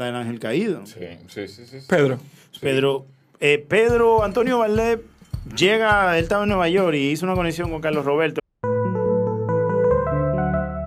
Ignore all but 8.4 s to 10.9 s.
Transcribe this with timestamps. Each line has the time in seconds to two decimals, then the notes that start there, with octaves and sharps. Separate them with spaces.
8.63 A2 B4
8.85 F#3
8.95 A4
9.06 A2
9.27 A2 A4
9.49 E3 B4
9.69 G3 B4
9.84 B4
9.91 D2 C5
10.07 E5
10.12 D3
10.33 F#3 F#5
10.54 D2 E5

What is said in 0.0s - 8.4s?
del Ángel Caído. Sí, sí, sí. sí. Pedro. Pedro, eh, Pedro Antonio Valdés llega, él estaba en Nueva York y hizo una conexión con Carlos Roberto.